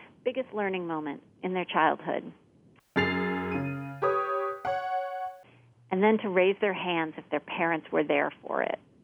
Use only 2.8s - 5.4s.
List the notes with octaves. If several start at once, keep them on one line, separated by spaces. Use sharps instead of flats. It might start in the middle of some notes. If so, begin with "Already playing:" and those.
F#2 G#4 A6 C7 F7
C#3 D#7
G4 B4 C#5 D#6
C#5 F#5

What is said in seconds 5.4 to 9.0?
and then to raise their hands if their parents were there for it